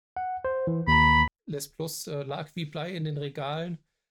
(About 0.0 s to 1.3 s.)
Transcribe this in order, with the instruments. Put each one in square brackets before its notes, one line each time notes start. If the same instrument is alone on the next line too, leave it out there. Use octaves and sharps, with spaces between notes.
[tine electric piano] F#5
C5
E3
[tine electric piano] D#2 A#5 [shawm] B5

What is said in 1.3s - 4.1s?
Les Plus äh, lag wie Blei in den Regalen.